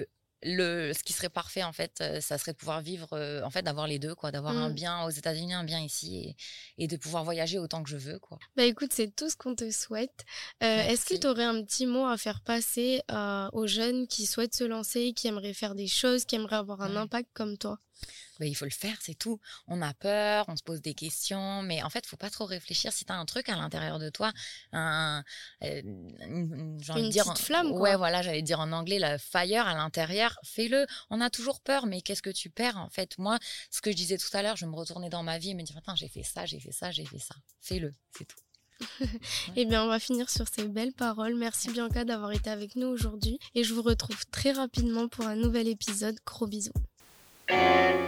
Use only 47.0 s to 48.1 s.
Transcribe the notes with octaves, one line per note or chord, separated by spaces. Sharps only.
F2 C#4 F#4 C#5 D5 F#5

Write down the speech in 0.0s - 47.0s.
le ce qui serait parfait en fait euh, ça serait de pouvoir vivre euh, en fait d'avoir les deux quoi d'avoir un mm. bien aux États-Unis un bien ici et, de pouvoir voyager autant que je veux quoi bah écoute c'est tout ce qu'on te souhaite euh, est-ce que tu aurais un petit mot à faire passer aux jeunes qui souhaitent se lancer qui aimeraient faire des choses qui aimeraient avoir un impact comme toi? Ben, il faut le faire, c'est tout. On a peur, on se pose des questions, mais en fait, faut pas trop réfléchir. Si tu as un truc à l'intérieur de toi, un, euh, une, dire, petite flamme, quoi. ouais, voilà, j'allais dire en anglais, la fire à l'intérieur, fais-le. On a toujours peur, mais qu'est-ce que tu perds en fait? Moi, ce que je disais tout à l'heure, je me retournais dans ma vie et me dire, attends, j'ai fait ça, j'ai fait ça, j'ai fait ça. Fais-le, c'est tout. Eh bien, on va finir sur ces belles paroles. Merci Bianca d'avoir été avec nous aujourd'hui et je vous retrouve très rapidement pour un nouvel épisode. Gros bisous.